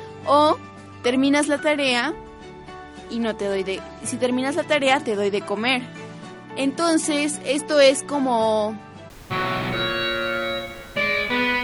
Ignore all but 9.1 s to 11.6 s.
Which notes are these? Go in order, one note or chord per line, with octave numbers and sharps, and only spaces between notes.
B1 E3 F#3
A#2 C#5
G#3 D5
B3 B4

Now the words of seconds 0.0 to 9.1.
O terminas la tarea y no te doy de... Si terminas la tarea te doy de comer. Entonces, esto es como